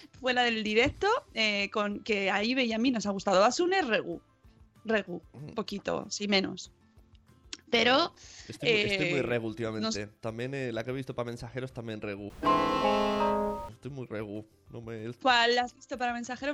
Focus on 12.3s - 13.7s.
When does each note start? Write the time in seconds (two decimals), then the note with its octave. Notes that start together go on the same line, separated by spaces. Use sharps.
12.43 G#2 D#3 E3 A3 C4 D4 C6
12.82 G#3 C5 G#5 F7
13.20 D5 A#5 D#6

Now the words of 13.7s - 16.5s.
Estoy muy regu. No me... ¿cuál has visto para mensajero?